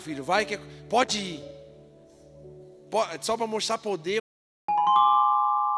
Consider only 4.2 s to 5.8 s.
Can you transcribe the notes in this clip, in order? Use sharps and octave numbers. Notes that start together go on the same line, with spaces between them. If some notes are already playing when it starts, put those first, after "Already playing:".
G#5
B5
C6
D6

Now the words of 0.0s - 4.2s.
filho, vai, que é, pode ir. Só para mostrar poder,